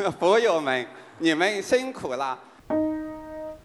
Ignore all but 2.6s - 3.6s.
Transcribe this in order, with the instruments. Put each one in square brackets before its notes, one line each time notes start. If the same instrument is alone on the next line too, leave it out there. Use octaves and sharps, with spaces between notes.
[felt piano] D#4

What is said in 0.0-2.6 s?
佛友们，你们辛苦了。